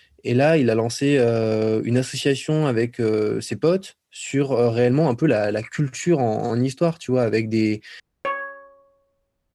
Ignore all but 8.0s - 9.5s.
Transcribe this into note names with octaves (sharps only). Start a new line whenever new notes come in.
C#5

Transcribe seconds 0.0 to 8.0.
Et là, il a lancé une association avec ses potes sur euh, réellement un peu la, la culture en, en, histoire, tu vois, avec des,